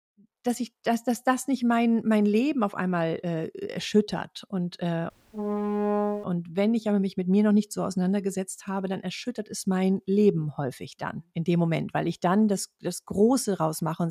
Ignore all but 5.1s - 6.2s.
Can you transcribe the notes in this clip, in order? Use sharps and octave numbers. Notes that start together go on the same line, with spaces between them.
G#3